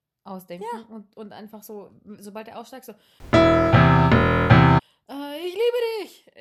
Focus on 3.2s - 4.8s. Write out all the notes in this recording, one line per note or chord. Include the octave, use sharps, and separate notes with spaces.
E1 E4
E2 C3
E1
E2 C3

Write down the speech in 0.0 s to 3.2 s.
ausdenken ja. und, und einfach so, sobald er aussteigt, so,